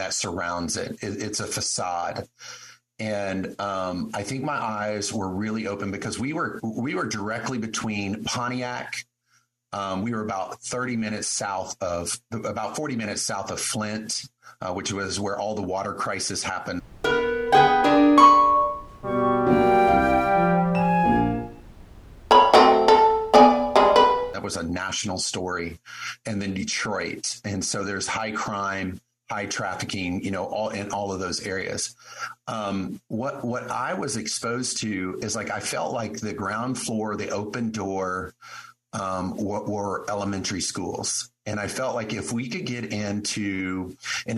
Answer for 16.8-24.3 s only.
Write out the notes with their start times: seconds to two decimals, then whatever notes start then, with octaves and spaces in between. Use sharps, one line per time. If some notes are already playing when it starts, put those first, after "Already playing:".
17.04 B3 A#4
17.52 B3 G#4 F#5 G5
17.84 D4 G#4 A#4
18.18 B5 C#6
19.04 B2 G3 C#6
19.47 F#3 A#3 G5
19.88 C2 F5
20.35 F3
20.75 G#5 E7
21.05 A#1 A#3
22.31 C#5 B5
22.54 F#3 A3 C4
22.88 A4
23.34 B3 D5 G#5
23.76 G3 G#3
23.96 B4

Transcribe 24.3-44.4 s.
That was a national story, and then Detroit. And so there's high crime high trafficking, you know, all in all of those areas. Um, what what I was exposed to is like I felt like the ground floor, the open door, um, were, were elementary schools, and I felt like if we could get into and,